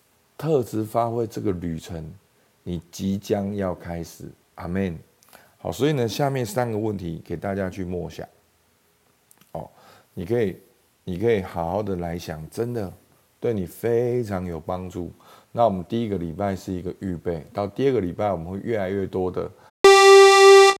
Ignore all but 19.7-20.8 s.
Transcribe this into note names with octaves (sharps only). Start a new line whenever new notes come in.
G4